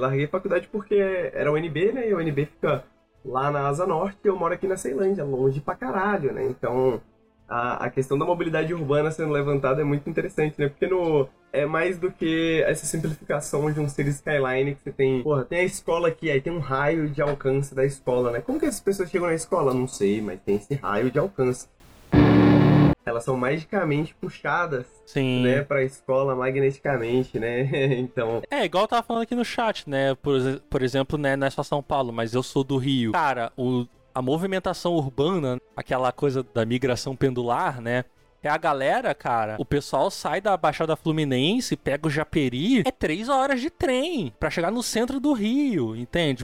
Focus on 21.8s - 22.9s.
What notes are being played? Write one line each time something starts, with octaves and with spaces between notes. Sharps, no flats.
D2 A#2 D3 F#3